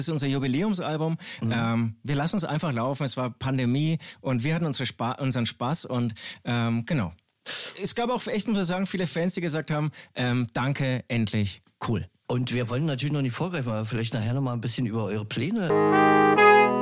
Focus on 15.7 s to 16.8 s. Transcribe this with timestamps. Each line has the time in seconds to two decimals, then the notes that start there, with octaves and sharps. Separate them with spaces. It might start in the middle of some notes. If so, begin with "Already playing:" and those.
Already playing: G#2 D#3 G#3
15.92 G4
16.35 B2 G#3 B3 G#4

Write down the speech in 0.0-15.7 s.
ist unser Jubiläumsalbum. Ähm, wir lassen es einfach laufen. Es war Pandemie und wir hatten unsere Spa unseren Spaß und ähm, genau. Es gab auch echt, muss ich sagen, viele Fans, die gesagt haben, ähm, danke, endlich, cool. Und wir wollen natürlich noch nicht vorgreifen, weil wir vielleicht nachher noch mal ein bisschen über eure Pläne